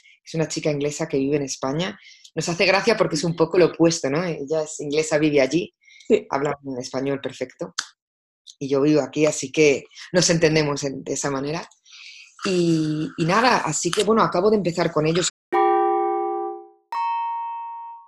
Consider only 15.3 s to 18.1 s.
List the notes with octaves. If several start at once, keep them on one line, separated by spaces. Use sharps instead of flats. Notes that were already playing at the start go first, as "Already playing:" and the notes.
F4 G#4 G5 B5 D6
A#5 C#6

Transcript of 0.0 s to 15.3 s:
es una chica inglesa que vive en España. Nos hace gracia porque es un poco lo opuesto, ¿no? Ella es inglesa, vive allí, habla en español perfecto y yo vivo aquí, así que nos entendemos de esa manera. Y, nada, así que bueno, acabo de empezar con ellos.